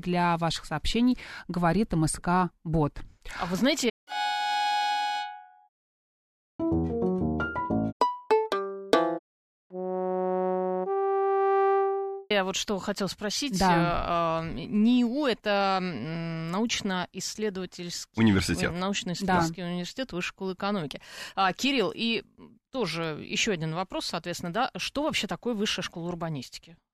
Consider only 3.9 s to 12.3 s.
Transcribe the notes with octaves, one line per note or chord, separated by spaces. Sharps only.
F#5 G#5
E4
E2
A#3
F#3
D#2
F6
B5
A1
B5
A4
G3
E3 F3
F#3
G4